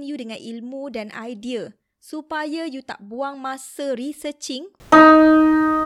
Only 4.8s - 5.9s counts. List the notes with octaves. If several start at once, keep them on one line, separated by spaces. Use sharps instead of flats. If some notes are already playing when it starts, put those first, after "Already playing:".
D#4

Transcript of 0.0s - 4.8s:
you dengan ilmu dan idea supaya you tak buang masa researching